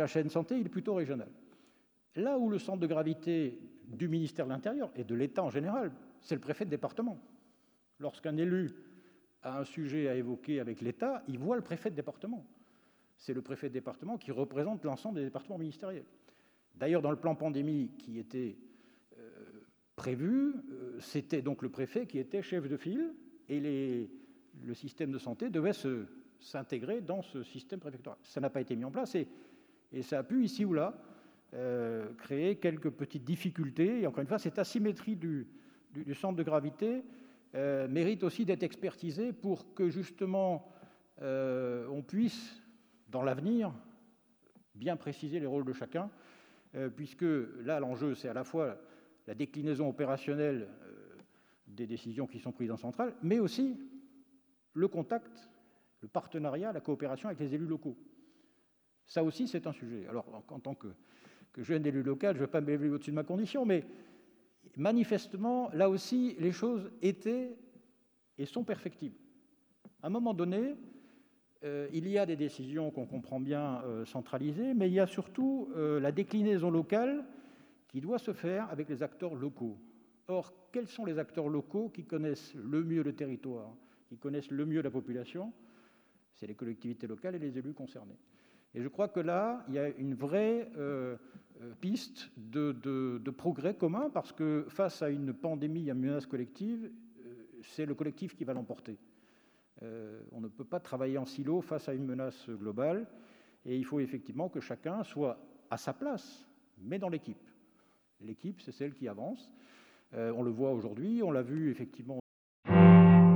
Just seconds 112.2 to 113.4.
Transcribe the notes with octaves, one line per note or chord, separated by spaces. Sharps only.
G2 F3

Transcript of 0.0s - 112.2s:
la chaîne santé, il est plutôt régional. Là où le centre de gravité du ministère de l'Intérieur et de l'État en général, c'est le préfet de département. Lorsqu'un élu a un sujet à évoquer avec l'État, il voit le préfet de département. C'est le préfet de département qui représente l'ensemble des départements ministériels. D'ailleurs, dans le plan pandémie qui était euh, prévu, euh, c'était donc le préfet qui était chef de file et le système de santé devait s'intégrer dans ce système préfectoral. Ça n'a pas été mis en place et, et ça a pu, ici ou là, euh, créer quelques petites difficultés. Et encore une fois, cette asymétrie du, du, centre de gravité euh, mérite aussi d'être expertisée pour que justement euh, on puisse, dans l'avenir, bien préciser les rôles de chacun, puisque là, l'enjeu, c'est à la fois la déclinaison opérationnelle des décisions qui sont prises en centrale, mais aussi le contact, le partenariat, la coopération avec les élus locaux. Ça aussi, c'est un sujet. Alors, en, tant que, jeune élu local, je ne vais pas m'élever au-dessus de ma condition, mais manifestement, là aussi, les choses étaient et sont perfectibles. À un moment donné, euh, il y a des décisions qu'on comprend bien euh, centralisées, mais il y a surtout euh, la déclinaison locale qui doit se faire avec les acteurs locaux. Or, quels sont les acteurs locaux qui connaissent le mieux le territoire, qui connaissent le mieux la population? C'est les collectivités locales et les élus concernés. Et je crois que là, il y a une vraie euh, euh, piste de, progrès commun, parce que face à une pandémie, à une menace collective, euh, c'est le collectif qui va l'emporter. on ne peut pas travailler en silo face à une menace globale, et il faut effectivement que chacun soit à sa place, mais dans l'équipe. L'équipe, c'est celle qui avance. on le voit aujourd'hui, on l'a vu effectivement